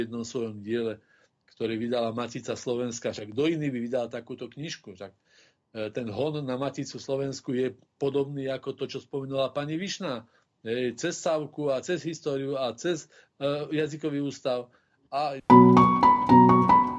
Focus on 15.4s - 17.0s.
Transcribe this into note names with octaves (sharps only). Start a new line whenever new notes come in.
B2 F#3 B3 B5
C#6
B5
B2 F#3 B3 A#5
C#6
B5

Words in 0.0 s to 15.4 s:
jednom svojom diele, ktorý vydala Matica Slovenska. Však kto iný by vydal takúto knižku? Však ten hon na Maticu Slovensku je podobný ako to, čo spomenula pani Višná. Cez Sávku a cez históriu a cez jazykový ústav. A